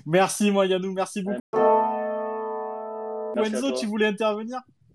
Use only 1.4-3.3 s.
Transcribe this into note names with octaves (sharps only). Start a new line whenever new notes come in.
A3 B3 A4 D#5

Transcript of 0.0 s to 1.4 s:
Merci, moi, Yannou. Merci beaucoup.